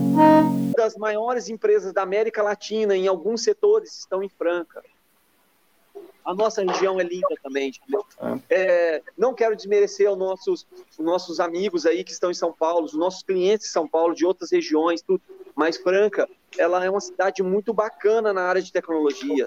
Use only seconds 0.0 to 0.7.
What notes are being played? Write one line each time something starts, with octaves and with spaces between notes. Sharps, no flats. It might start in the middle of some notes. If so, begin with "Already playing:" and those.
Already playing: C#3 F#3 A#3 C#4
D#4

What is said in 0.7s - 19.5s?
das maiores empresas da América Latina, em alguns setores, estão em Franca. A nossa região é linda também. É. é, não quero desmerecer os nossos, os nossos amigos aí que estão em São Paulo, os nossos clientes de São Paulo, de outras regiões, tudo. Mas Franca ela é uma cidade muito bacana na área de tecnologia.